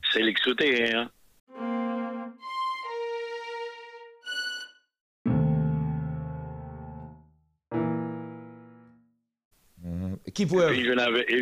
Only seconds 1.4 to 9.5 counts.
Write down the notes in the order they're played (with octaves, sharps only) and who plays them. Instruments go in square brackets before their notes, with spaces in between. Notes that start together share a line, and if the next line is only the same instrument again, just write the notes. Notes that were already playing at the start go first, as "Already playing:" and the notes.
[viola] A#3 C4
[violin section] C6
A#4
F#6
[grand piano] D#2 C3 A3
[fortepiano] A#2 E3